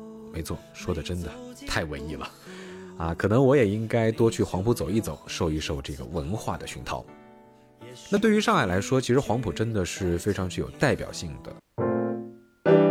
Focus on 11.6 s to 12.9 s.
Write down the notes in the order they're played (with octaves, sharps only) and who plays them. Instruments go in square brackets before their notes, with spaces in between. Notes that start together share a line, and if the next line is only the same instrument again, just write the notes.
[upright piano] A#2 A3 C4 F4
E3 G3 D4 G4